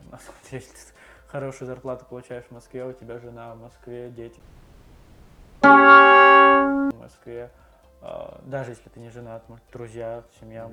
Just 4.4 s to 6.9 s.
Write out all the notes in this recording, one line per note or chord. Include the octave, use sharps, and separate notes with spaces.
C#4 G4 C#5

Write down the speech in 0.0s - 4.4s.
На самом деле, ты хорошую зарплату получаешь в Москве, у тебя жена в Москве, дети